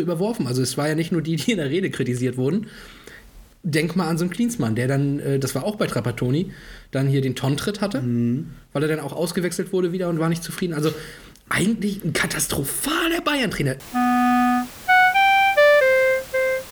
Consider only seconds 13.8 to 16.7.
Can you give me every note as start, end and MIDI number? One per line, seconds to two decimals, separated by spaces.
13.94 14.61 59
14.89 15.09 78
15.15 15.51 79
15.57 15.80 74
15.81 16.17 72
16.34 16.57 72